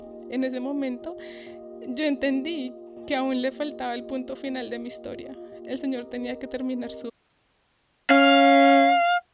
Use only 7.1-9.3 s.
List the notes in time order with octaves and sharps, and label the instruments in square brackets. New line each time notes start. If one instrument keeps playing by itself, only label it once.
[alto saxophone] C#4 [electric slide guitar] F5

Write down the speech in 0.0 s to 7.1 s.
En ese momento yo entendí que aún le faltaba el punto final de mi historia. El Señor tenía que terminar su